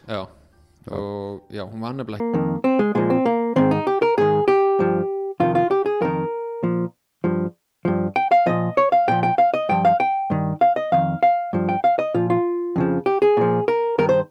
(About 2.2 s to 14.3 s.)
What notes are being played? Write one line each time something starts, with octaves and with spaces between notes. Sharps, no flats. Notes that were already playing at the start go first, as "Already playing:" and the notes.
Already playing: A#3
F2 D#3
C4
G#3
A#2 F3 G#3
C4
A#3
G#2 D#3 C4
D#4
G4
A#4
G#2 D#3 G#4
G4
G2 F3
F2 C3 D#3 F4
F4
G4
G#4
F2 D#3 A#4
A#2 F3
G2 F3
G2 F3
G5
F5
A#2 F3 D#5
C#5
F5
A#2 F3 G5
G5
F5
D#5
G2 F3 G5
F5
G5
G2 D#3
F5
D#5
F2 D#3 F5
F5
G2 F3
G5
F5
D#5
A#2 F3 F4
F4
F2 C#3 F3
G4
G#4
A#2 F3
A#4
G2 D#3 A#4
C5